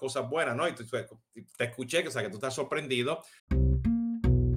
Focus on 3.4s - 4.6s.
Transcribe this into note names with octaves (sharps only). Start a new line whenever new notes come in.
C2 F#3
A#3
B1 E2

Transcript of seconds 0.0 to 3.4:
cosas buenas, ¿no? Y te, te escuché, que, o sea, que tú estás sorprendido